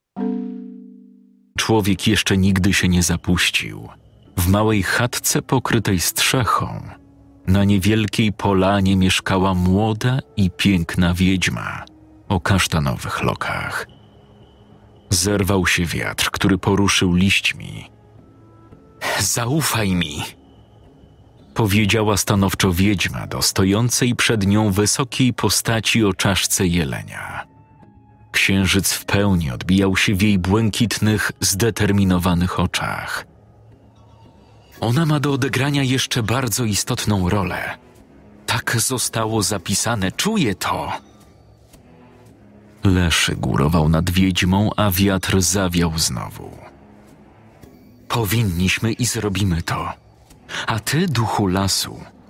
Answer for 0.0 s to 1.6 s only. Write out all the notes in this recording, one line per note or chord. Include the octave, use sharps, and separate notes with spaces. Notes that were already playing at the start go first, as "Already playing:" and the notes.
G3 B3 C#4 A4